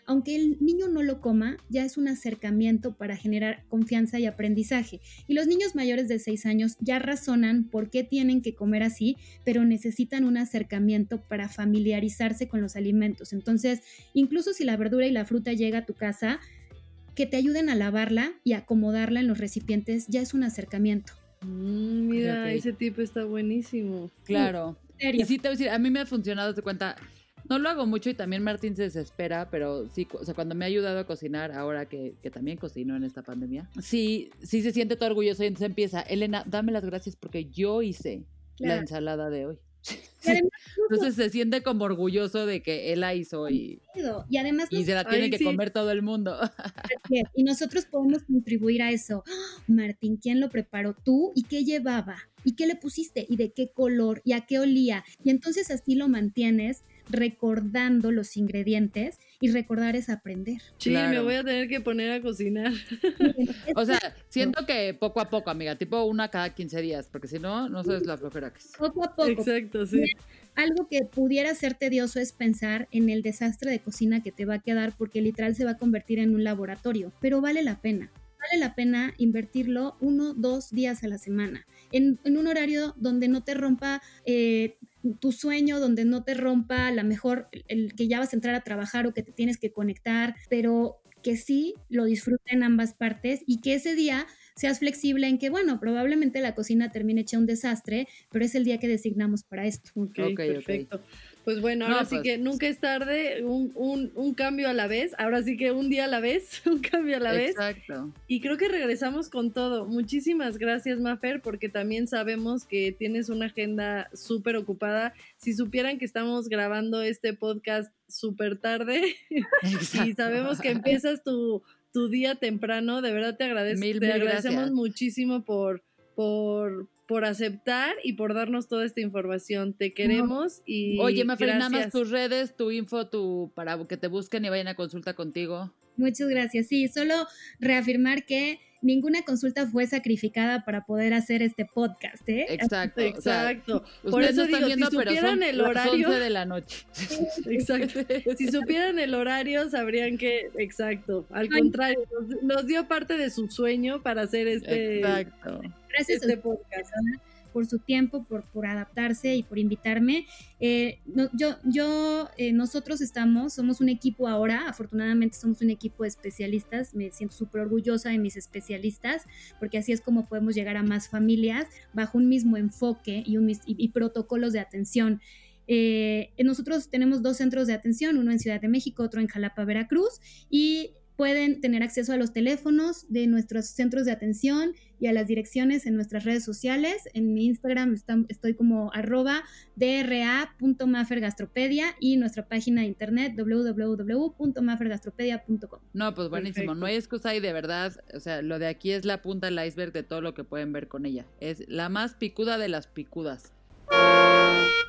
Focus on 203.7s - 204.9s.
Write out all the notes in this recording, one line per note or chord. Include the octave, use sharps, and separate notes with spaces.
A1 F3 A#4 C#5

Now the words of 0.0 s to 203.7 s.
Aunque el niño no lo coma, ya es un acercamiento para generar confianza y aprendizaje. Y los niños mayores de 6 años ya razonan por qué tienen que comer así, pero necesitan un acercamiento para familiarizarse con los alimentos. Entonces, incluso si la verdura y la fruta llega a tu casa, que te ayuden a lavarla y acomodarla en los recipientes ya es un acercamiento. Mm, mira, ese tipo está buenísimo. Claro. Y sí, te voy a decir, a mí me ha funcionado, te cuenta. No lo hago mucho y también Martín se desespera, pero sí, o sea, cuando me ha ayudado a cocinar, ahora que, también cocino en esta pandemia, sí, sí se siente todo orgulloso y entonces empieza, Elena, dame las gracias porque yo hice la ensalada de hoy. Entonces se siente como orgulloso de que él la hizo y, y además y se la tiene que comer todo el mundo. Y nosotros podemos contribuir a eso. Martín, ¿quién lo preparó? ¿Tú? ¿Y qué llevaba? ¿Y qué le pusiste? ¿Y de qué color? ¿Y a qué olía? Y entonces así lo mantienes recordando los ingredientes y recordar es aprender. Sí, me voy a tener que poner a cocinar. o sea, siento que poco a poco, amiga, tipo una cada 15 días, porque si no, no sabes la flojera que es. Poco a poco. Exacto, sí. Algo que pudiera ser tedioso es pensar en el desastre de cocina que te va a quedar porque literal se va a convertir en un laboratorio, pero vale la pena vale la pena invertirlo uno, dos días a la semana, en, un horario donde no te rompa eh, tu sueño, donde no te rompa a lo mejor el que ya vas a entrar a trabajar o que te tienes que conectar, pero que sí lo disfruten ambas partes y que ese día seas flexible en que, bueno, probablemente la cocina termine hecha un desastre, pero es el día que designamos para esto. Ok, perfecto. Pues bueno, ahora sí pues que nunca es tarde, un, un, un, cambio a la vez, ahora sí que un día a la vez, un cambio a la vez. Exacto. Y creo que regresamos con todo. Muchísimas gracias, Mafer, porque también sabemos que tienes una agenda súper ocupada. Si supieran que estamos grabando este podcast súper tarde y sabemos que empiezas tu, tu día temprano, de verdad te agradezco. te agradecemos muchísimo por, por, por aceptar y por darnos toda esta información. Te queremos y. Oye, Mafer, nada más tus redes, tu info, tu, para que te busquen y vayan a consulta contigo. Muchas gracias. Sí, solo reafirmar que ninguna consulta fue sacrificada para poder hacer este podcast, ¿eh? Exacto, exacto. Por eso digo, si supieran el horario de la noche. Exacto. si supieran el horario sabrían que, exacto. Al contrario, nos, dio parte de su sueño para hacer este, exacto. Gracias este podcast por su tiempo, por, por adaptarse y por invitarme. Eh, yo, yo eh, nosotros estamos, somos un equipo ahora, afortunadamente somos un equipo de especialistas, me siento súper orgullosa de mis especialistas, porque así es como podemos llegar a más familias bajo un mismo enfoque y, un, y, protocolos de atención. Eh, nosotros tenemos dos centros de atención, uno en Ciudad de México, otro en Jalapa, Veracruz, y pueden tener acceso a los teléfonos de nuestros centros de atención y a las direcciones en nuestras redes sociales. En mi Instagram estoy como arroba dra.mafergastropedia y nuestra página de internet www.mafergastropedia.com. No, pues buenísimo, no hay excusa y de verdad, o sea, lo de aquí es la punta del iceberg de todo lo que pueden ver con ella. Es la más picuda de las picudas.